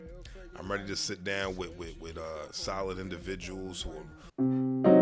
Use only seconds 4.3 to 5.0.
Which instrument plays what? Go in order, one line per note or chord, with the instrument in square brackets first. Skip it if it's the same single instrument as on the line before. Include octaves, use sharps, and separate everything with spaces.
[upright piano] C3
F#3 C4 D#4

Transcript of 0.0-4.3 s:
I'm ready to sit down with with, with uh, solid individuals who are,